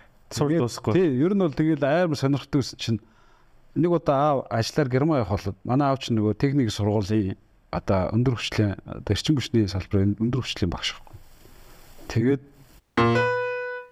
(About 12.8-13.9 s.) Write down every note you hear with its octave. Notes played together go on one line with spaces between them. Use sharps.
A#2
B4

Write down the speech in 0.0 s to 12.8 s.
сурд дуусахгүй. Тий, ер нь бол тэгэл амар сонирхдаг гэсэн чинь нэг удаа аав ажиллаар Герман явах болоод манай аав чинь нөгөө техник сургуулийн одоо өндөр хүчлийн одоо эрчим хүчний салбарын өндөр хүчлийн багш. Тэгээд